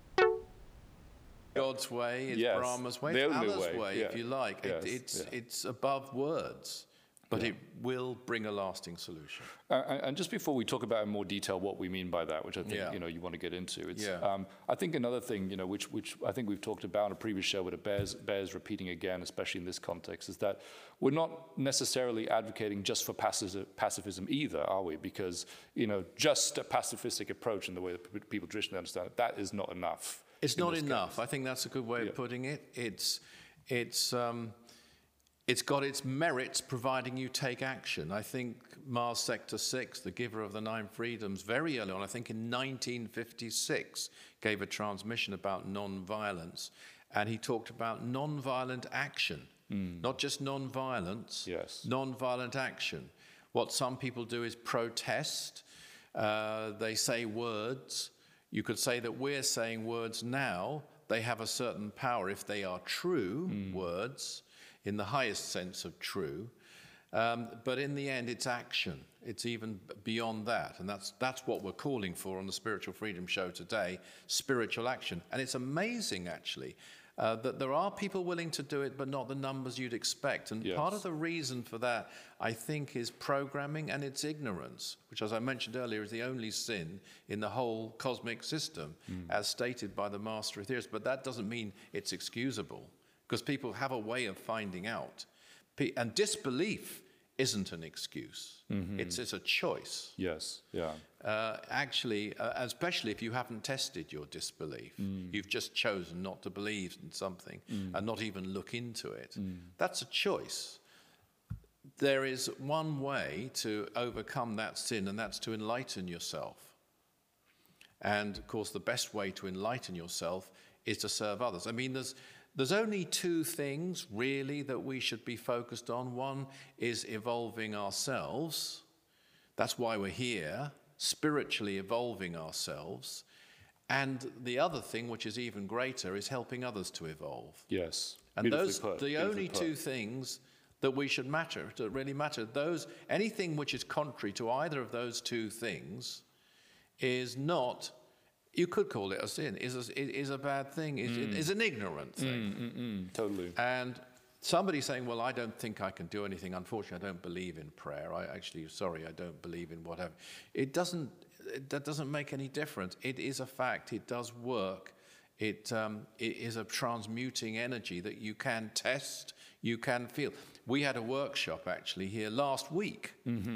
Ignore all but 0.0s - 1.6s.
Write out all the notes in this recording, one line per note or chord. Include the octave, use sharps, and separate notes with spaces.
F#4 A4